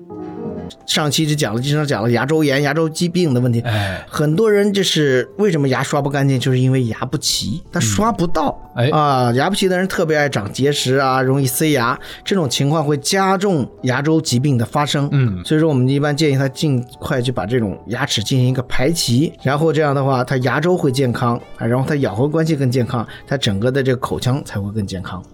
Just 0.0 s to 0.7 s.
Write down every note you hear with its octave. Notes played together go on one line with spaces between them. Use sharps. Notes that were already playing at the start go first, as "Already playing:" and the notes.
Already playing: F3
G#2 G#4
F#4
F3
A#3
F2 G#3